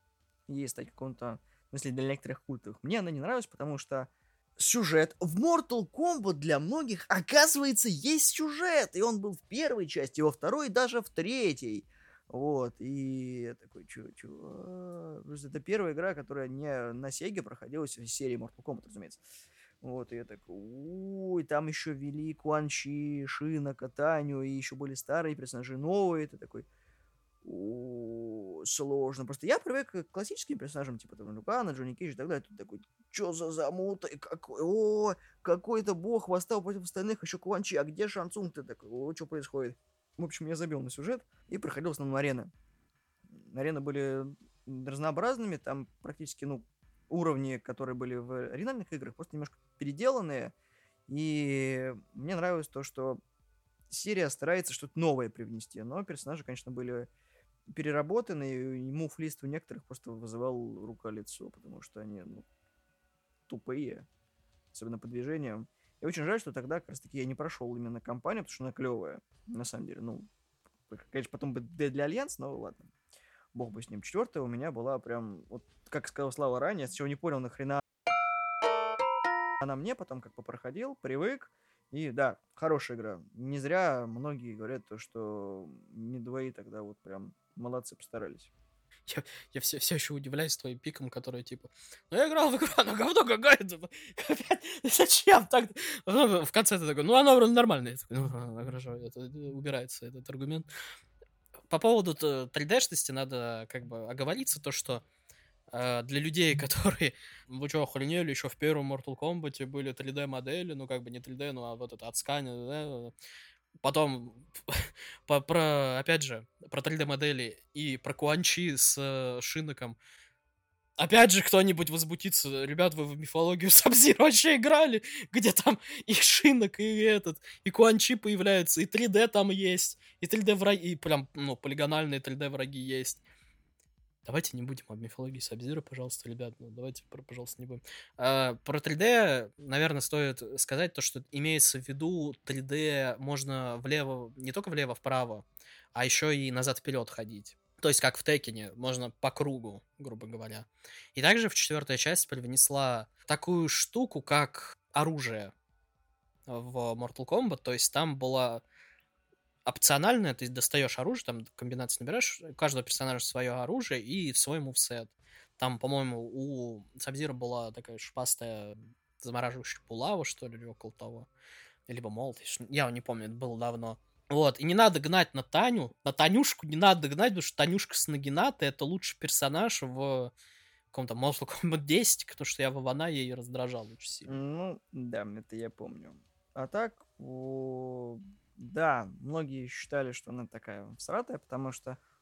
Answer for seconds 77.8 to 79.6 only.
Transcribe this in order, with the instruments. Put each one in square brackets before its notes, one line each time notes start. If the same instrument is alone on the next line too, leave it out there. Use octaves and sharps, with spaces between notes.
[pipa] F5 [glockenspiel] E6 D7
[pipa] A3 A#4 D5
[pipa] C5 [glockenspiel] A#5 B5
[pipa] F4 [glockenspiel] A#6